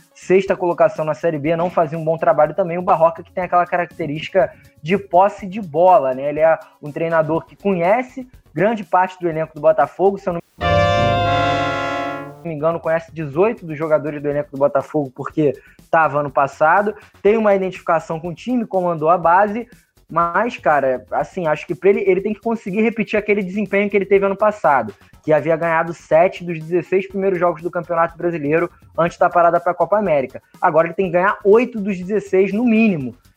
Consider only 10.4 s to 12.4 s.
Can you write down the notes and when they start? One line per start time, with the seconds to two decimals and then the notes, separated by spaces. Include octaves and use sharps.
10.61 G1 E2 C5 D5 F5
10.94 G#1 E2 C3
11.25 D3 C#4 F4 E5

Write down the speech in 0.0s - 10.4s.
sexta colocação na Série B, não fazia um bom trabalho também. O Barroca que tem aquela característica de posse de bola, né? Ele é um treinador que conhece grande parte do elenco do Botafogo, se eu não